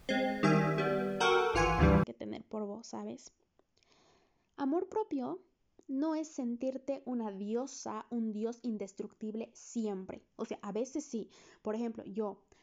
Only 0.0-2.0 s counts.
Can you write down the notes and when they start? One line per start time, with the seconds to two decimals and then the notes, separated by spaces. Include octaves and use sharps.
0.09 G#3 C4
0.43 D#3 G3 E5 G#5
0.78 G3 B3
1.20 F#4 A4 A#4 F#5 G5
1.54 G#1 E3 F4 F#5 G#5
1.79 D2 G2 B2 E3 G3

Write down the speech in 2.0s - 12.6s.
que tener por vos, ¿sabes? Amor propio no es sentirte una diosa, un dios indestructible siempre. O sea, a veces sí. Por ejemplo, yo